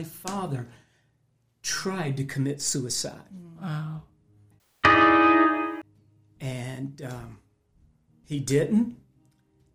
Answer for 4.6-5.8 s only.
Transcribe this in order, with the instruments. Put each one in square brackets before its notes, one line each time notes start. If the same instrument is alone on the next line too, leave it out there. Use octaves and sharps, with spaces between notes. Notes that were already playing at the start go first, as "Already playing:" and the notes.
[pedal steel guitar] D#4 E4 G#4 D5 D#5